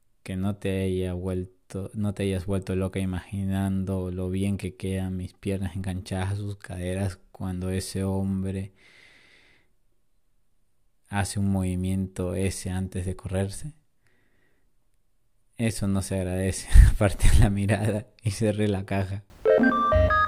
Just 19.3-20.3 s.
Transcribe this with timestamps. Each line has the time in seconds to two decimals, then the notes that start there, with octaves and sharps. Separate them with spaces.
19.46 A4 C5 D#5
19.59 A#3 C4 G6
19.72 D6
19.92 B1 F2 D#5
20.10 D#6 G#6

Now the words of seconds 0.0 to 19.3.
que no te haya vuelto, no te hayas vuelto loca imaginando lo bien que quedan mis piernas enganchadas a sus caderas cuando ese hombre hace un movimiento ese antes de correrse. Eso no se agradece, aparte de la mirada y cerré la caja.